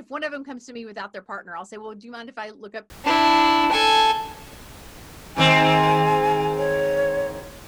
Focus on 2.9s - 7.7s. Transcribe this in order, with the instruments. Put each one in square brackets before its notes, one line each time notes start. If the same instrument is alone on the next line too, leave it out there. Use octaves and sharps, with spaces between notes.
[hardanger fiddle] D4 E4
A4 G#5
[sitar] G#2 D#3 C4 [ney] G#5
[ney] C#5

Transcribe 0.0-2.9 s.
if one of them comes to me without their partner, I'll say, well, do you mind if I look up